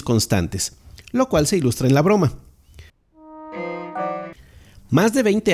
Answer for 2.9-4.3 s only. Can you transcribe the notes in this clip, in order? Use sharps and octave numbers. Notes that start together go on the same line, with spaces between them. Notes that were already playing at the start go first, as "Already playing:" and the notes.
D#4
F3 B4 C5
E3 F#3 C5 D5 F#5 D6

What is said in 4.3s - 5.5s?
Más de 20